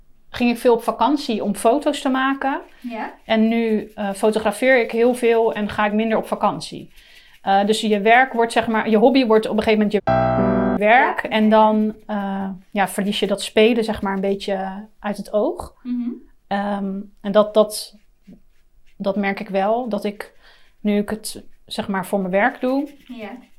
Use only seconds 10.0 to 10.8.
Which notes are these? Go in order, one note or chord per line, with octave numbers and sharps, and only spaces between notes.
B1 E5 G5
B2 G3 B3